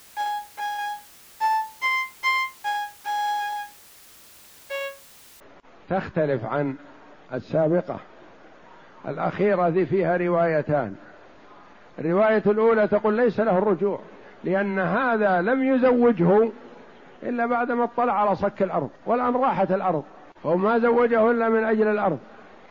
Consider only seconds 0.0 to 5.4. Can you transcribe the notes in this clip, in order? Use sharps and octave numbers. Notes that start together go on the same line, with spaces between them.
G#5
G#5
A5
C6
C6
G#5
G#5
C#5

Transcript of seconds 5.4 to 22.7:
تختلف عن السابقة. الأخيرة ذي فيها روايتان. الرواية الأولى تقول ليس له الرجوع لأن هذا لم يزوجه إلا بعدما اطلع على صك الأرض والآن راحت الأرض هو ما زوجه إلا من أجل الأرض.